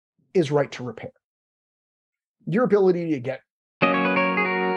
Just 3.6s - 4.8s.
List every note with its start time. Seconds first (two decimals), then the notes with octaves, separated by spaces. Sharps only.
3.82 F#3 A#3 C#4 D#5
3.94 C#5
4.05 B4
4.16 A#4 C#5
4.37 G#4
4.45 F#4 A#4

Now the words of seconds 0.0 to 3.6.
is right to repair. Your ability to get